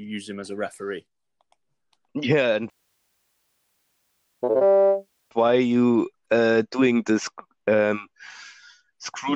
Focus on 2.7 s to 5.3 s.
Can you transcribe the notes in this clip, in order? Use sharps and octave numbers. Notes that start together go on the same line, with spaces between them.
B2
A2
C3
G3